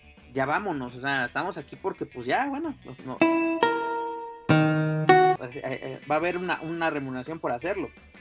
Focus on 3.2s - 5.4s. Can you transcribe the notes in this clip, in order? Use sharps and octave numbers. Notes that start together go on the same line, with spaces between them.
E4
A#4
D#3
F#4